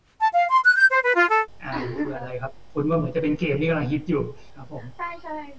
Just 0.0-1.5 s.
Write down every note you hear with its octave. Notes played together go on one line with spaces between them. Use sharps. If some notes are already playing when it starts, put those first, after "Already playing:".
A5
F5
C6
F#6
G6
C5
B4
F4
A4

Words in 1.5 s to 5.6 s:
อ่าเบื่ออะไรครับ คุณว่าเหมือนจะเป็นเกมที่กำลังฮิตอยู่ครับผมใช่ใช่